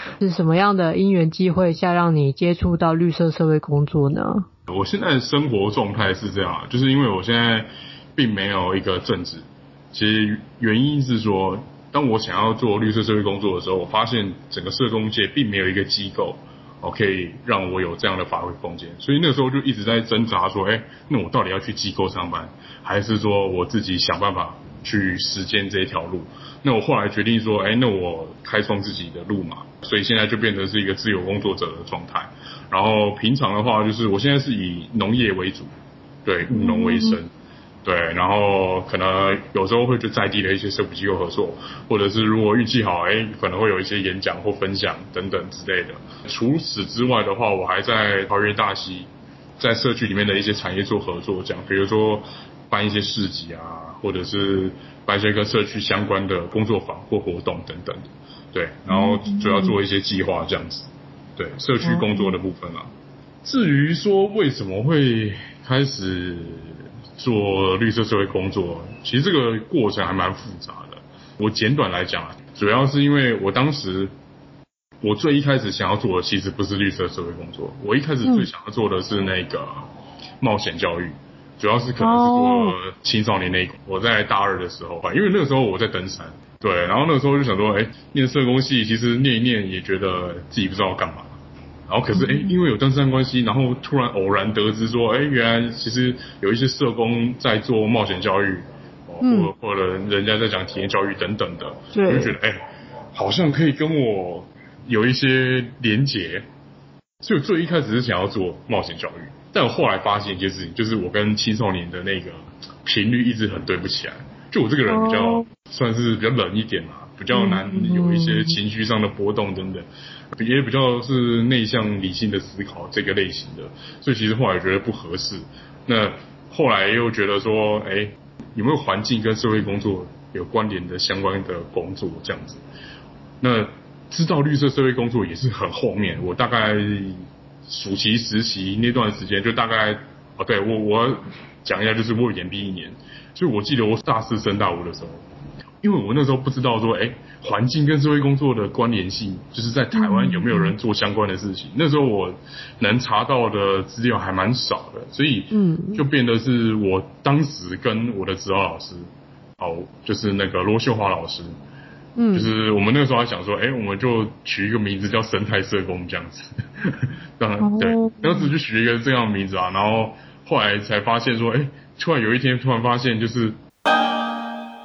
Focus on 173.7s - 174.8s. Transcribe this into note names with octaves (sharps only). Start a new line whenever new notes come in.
A#3 D#5 G5 G#5